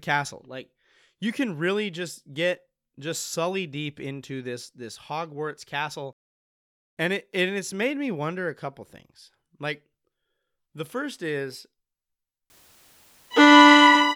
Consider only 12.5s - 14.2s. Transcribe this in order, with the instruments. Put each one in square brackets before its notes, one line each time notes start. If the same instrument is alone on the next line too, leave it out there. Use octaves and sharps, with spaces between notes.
[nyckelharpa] D4 [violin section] B5